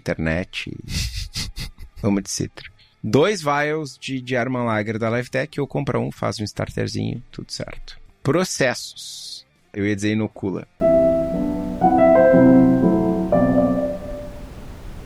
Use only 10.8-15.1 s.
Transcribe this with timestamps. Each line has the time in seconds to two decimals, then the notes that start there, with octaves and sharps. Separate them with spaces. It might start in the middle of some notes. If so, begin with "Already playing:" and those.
10.81 E3 G3 C4 E4 E5
11.32 F#3 B3 D4
11.81 F#3 C4 E4 F#5
11.98 E5
12.15 C5
12.32 C3 F#3 C4 E4
12.82 F#3 A3 E4
13.32 B2 F#3 C4 D5
13.58 D5